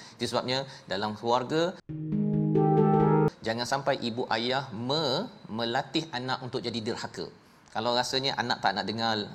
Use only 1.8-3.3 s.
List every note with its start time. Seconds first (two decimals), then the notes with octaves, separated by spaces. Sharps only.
1.89 D#3
2.12 G#3
2.33 D#3
2.55 D#3 G4 A4
2.77 G#3 G4 A4
2.94 A4
3.00 D#3 G#4 A#4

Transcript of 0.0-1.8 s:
Itu sebabnya dalam keluarga